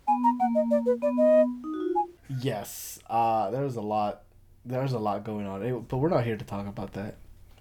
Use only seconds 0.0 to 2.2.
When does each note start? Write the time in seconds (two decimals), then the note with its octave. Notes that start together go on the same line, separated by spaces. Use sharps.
0.07 B3 G#5
0.24 A#5
0.40 A#3 F#5
0.55 D#5
0.71 D5
0.86 B4
1.02 B3 D5
1.18 D#5
1.64 D#4
1.74 F#4
1.80 F4
1.95 G#5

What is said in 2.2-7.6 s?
Yes. Uh there's a lot there's a lot going on. It- but we're not here to talk about that.